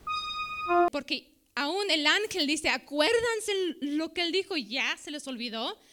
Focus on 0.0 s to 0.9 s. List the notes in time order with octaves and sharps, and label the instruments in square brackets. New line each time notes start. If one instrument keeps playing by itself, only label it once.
[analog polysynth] D#6
[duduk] F4